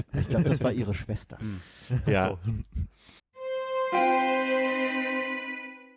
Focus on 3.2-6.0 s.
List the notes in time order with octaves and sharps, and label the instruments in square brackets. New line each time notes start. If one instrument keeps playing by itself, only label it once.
[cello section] C5
[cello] C4 D#4 [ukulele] F4 G5 [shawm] B4